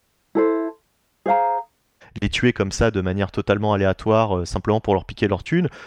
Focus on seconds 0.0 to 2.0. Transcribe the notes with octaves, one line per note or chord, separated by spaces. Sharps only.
E4 A4 C5
G#4 C5 F5 A#5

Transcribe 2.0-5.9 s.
les tuer comme ça de manière totalement aléatoire, euh, simplement pour leur piquer leur thune,